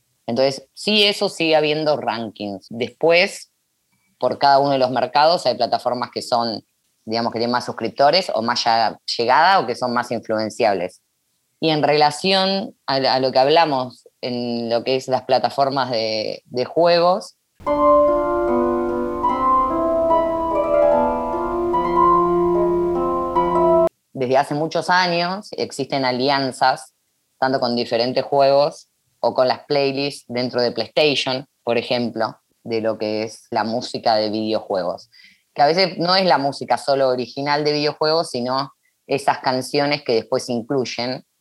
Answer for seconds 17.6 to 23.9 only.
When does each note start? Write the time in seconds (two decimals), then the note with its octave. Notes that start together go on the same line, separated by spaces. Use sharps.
17.66 D4 C6
18.08 F4
18.48 B3
18.89 B3
19.23 B5
19.29 C4 C6
19.70 E4
20.10 G#3 B5
20.51 G#3 D5
20.64 E5
20.74 F5
20.82 G#5
20.91 B3 A5
21.33 F4
21.73 F3 B5
21.84 C6
21.96 B5
22.13 F3
22.55 G#3
22.95 C4
23.35 F3 B5
23.55 E5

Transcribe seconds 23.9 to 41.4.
desde hace muchos años existen alianzas, tanto con diferentes juegos o con las playlists dentro de PlayStation, por ejemplo, de lo que es la música de videojuegos. Que a veces no es la música solo original de videojuegos, sino esas canciones que después incluyen,